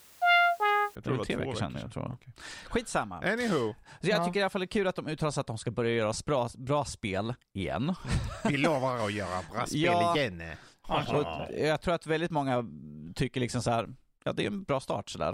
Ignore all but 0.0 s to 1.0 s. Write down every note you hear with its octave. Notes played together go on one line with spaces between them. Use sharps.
F5
G#4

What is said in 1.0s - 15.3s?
Jag Det tror var det var tre två veckor sedan, jag tror. Okej. Skitsamma. Anywho, Så jag Ja. tycker i alla fall det är kul att de uttalar sig att de ska börja göra bra, bra spel igen. vi lovar att göra bra spel Ja. igen. Och jag tror att väldigt många tycker liksom så här, ja det är en bra start sådär.